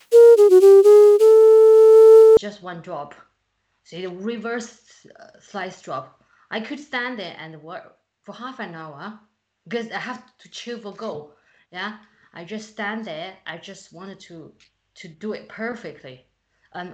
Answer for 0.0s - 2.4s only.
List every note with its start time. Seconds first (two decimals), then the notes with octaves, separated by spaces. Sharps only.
0.13 A#4
0.37 G#4
0.50 F#4
0.61 G4
0.84 G#4
1.19 A4